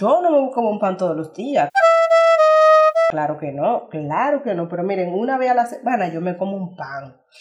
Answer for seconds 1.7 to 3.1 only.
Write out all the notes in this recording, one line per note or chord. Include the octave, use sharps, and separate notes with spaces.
G5
E5
E5
D#5
E5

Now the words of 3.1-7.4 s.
Claro que no. Claro que no. Pero miren, una vez a la semana yo me como un pan.